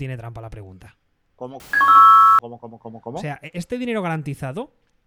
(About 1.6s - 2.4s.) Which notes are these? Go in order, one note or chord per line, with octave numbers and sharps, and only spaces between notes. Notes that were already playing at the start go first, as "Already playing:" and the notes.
G#6
C#6
E6
C#6